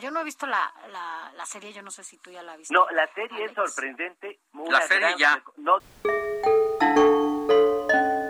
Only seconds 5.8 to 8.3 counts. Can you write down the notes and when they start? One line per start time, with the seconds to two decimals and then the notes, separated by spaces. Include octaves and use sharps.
6.05 G#4 E5
6.43 A4 G5
6.80 D4 E4 F5 F#5 A5 E6
6.96 D4 A4 G5 C#6
7.49 A4 C#5 F5 C6
7.89 C#4 D#5